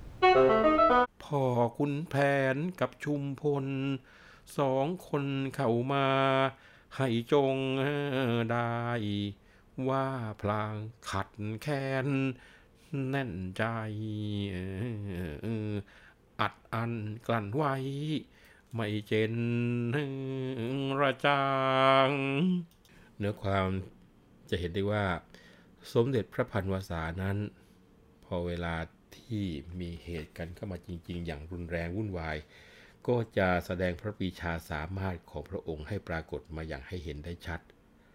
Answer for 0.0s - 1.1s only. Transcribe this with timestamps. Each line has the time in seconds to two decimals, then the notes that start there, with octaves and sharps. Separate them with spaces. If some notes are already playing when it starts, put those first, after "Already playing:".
0.22 F#4
0.34 C3
0.48 A3
0.64 D#4
0.77 E5
0.90 B3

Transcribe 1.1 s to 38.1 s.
พ่อคุณแผนกับชุมพลสองคนเข้ามาให้จงได้ว่าพลางขัดแค้นแน่นใจอัดอันกลั่นไว้ไม่เจนระจางเนื้อความจะเห็นได้ว่าสมเด็จพระพันวษานั้นพอเวลาที่มีเหตุกันเข้ามาจริง ๆ อย่างรุนแรงวุ่นวายก็จะแสดงพระปีชาสามารถของพระองค์ให้ปรากฏมาอย่างให้เห็นได้ชัด